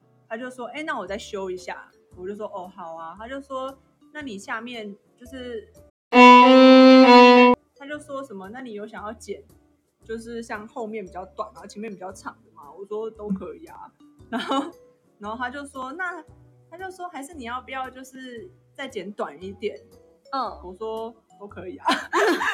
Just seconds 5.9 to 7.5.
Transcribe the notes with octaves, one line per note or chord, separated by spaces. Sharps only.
B3
C4
B3